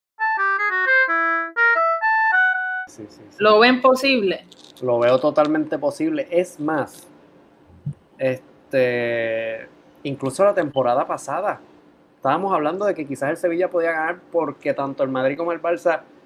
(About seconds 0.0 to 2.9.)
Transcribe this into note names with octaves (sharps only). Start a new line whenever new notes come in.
A5
G4
G#4
F#4
C5
E4
A#4
E5
A5
F#5
F#5